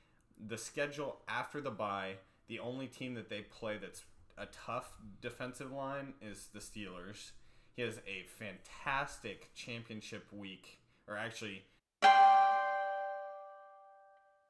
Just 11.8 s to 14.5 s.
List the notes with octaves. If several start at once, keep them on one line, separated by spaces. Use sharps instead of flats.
D5 G5 C6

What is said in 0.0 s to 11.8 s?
The schedule after the bye, the only team that they play that's a tough defensive line is the Steelers. He has a fantastic championship week, or actually